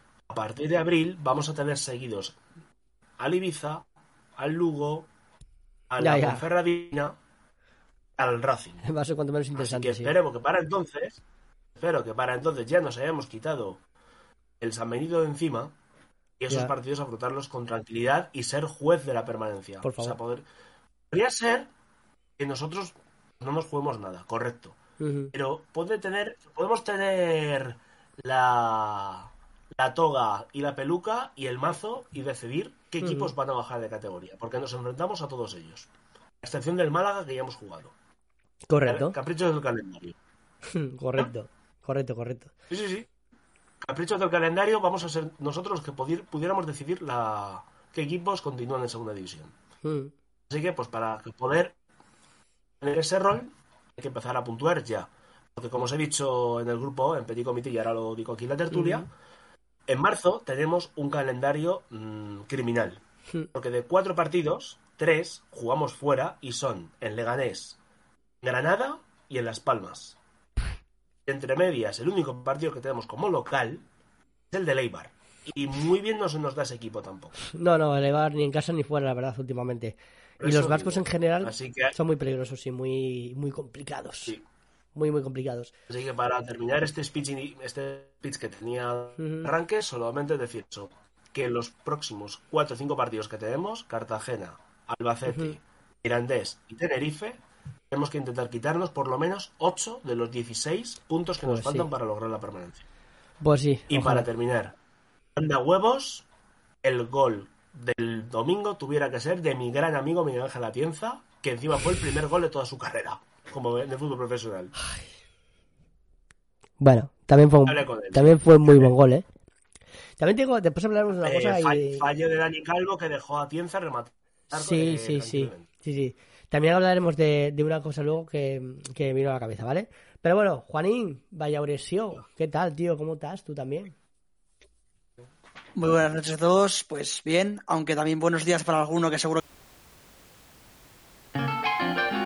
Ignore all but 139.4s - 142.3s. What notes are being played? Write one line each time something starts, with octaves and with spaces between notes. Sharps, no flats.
C#3 A#3
A4
F#5 G#5 C6
F3 C4 D4 F4
A#4 C5 D5 G5
G#3 C4 F4 F#4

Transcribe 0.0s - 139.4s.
a partir de abril vamos a tener seguidos al Ibiza, al Lugo, a Ya, la ya. Ponferradina, al Racing. Va a ser cuanto menos Así interesante, que sí. esperemos que para entonces, espero que para entonces ya nos hayamos quitado el San Benito de encima y esos Ya. partidos afrontarlos con tranquilidad y ser juez de la permanencia. Por O sea, poder... Podría ser que nosotros no nos juguemos nada, correcto. Pero puede tener, podemos tener la, la toga y la peluca y el mazo y decidir qué equipos van a bajar de categoría. Porque nos enfrentamos a todos ellos. A excepción del Málaga que ya hemos jugado. Correcto. Caprichos del calendario. correcto. Correcto, correcto. Sí, sí, sí. Caprichos del calendario, vamos a ser nosotros los que pudiéramos decidir la qué equipos continúan en segunda división. Mm. Así que, pues para poder tener ese rol, hay que empezar a puntuar ya. Porque como os he dicho en el grupo, en Petit Comité, y ahora lo digo aquí en la tertulia, en marzo tenemos un calendario mm, criminal. Mm. Porque de cuatro partidos, tres jugamos fuera y son en Leganés, Granada y en Las Palmas. Entre medias, el único partido que tenemos como local es el de Leibar. Y muy bien no se nos da ese equipo tampoco. No, no, elevar ni en casa ni fuera, la verdad, últimamente. Por Y los vascos digo. en general Así que- son muy peligrosos y muy, muy complicados. Sí. Muy, muy complicados. Así que para terminar este speech, este speech que tenía Ujú. arranque, solamente decir eso, que en los próximos cuatro o cinco partidos que tenemos, Cartagena, Albacete, Ujú. Mirandés y Tenerife, tenemos que intentar quitarnos por lo menos 8 de los 16 puntos que nos Pues faltan sí. para lograr la permanencia. Pues sí. Y ojalá. para terminar, anda huevos, el gol del domingo tuviera que ser de mi gran amigo Miguel Ángel Atienza, que encima fue el primer gol de toda su carrera, como en el fútbol profesional. Bueno, también fue, un- también fue muy buen gol, ¿eh? También tengo, después hablaremos de una Eh, cosa fall- y... fallo de Dani Calvo que dejó a Tienza rematar. Sí, eh, sí, sí. Sí, sí. También hablaremos de, de una cosa luego que, que me vino a la cabeza, ¿vale? Pero bueno, Juanín, vaya Auresio, ¿qué tal, tío? ¿Cómo estás? ¿Tú también? Muy buenas noches a todos, pues bien, aunque también buenos días para alguno que seguro